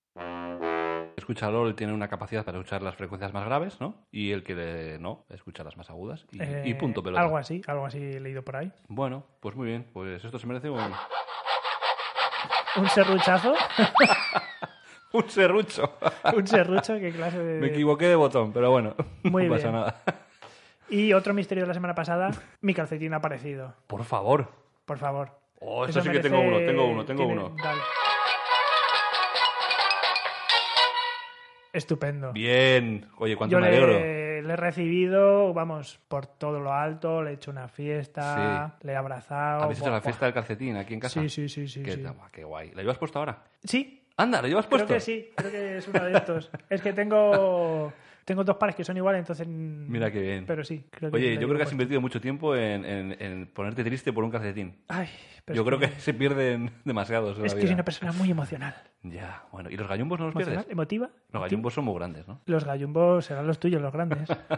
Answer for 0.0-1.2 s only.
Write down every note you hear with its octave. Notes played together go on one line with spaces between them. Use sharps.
F2
E2